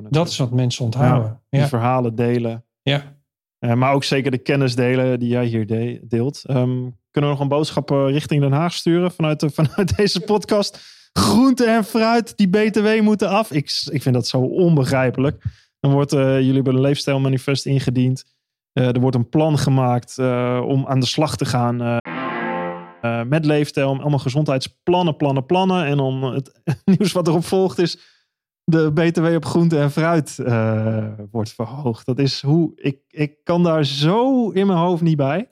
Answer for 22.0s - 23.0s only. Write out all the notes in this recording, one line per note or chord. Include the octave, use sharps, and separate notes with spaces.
E2
C3
E2
A#2
F2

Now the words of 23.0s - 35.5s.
met leefstijl. Allemaal gezondheidsplannen, plannen, plannen. En dan het nieuws wat erop volgt is de BTW op groente en fruit wordt verhoogd. Dat is hoe ik, ik kan daar zo in mijn hoofd niet bij.